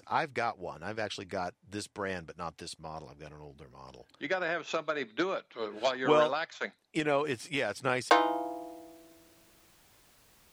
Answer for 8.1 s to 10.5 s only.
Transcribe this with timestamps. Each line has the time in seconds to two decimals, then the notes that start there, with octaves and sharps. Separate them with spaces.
8.11 E3 D#4 F4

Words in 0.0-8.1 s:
I've got one. I've actually got this brand, but not this model. I've got an older model. You got to have somebody do it uh, while you're Well, relaxing. You know, it's yeah, it's nice